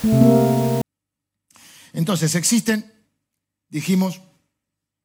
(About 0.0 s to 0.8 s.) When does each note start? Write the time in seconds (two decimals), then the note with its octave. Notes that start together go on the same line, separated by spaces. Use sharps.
0.04 A3
0.12 C3
0.21 A#3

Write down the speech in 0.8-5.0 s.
Entonces, existen, dijimos,